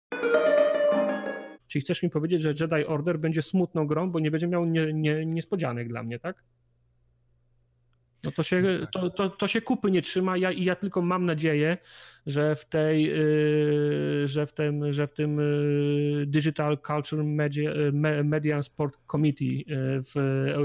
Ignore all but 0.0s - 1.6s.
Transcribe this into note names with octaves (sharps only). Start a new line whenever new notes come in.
B4
A#4
D#5
D5
D#5
D5
G#3 C4 D#4 D5
C#5
C#5